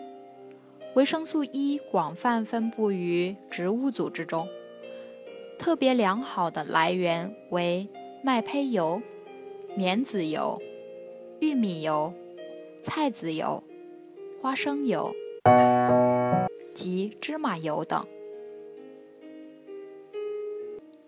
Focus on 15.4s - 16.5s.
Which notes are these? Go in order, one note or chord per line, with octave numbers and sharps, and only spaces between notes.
B2 F#5
B2
F#3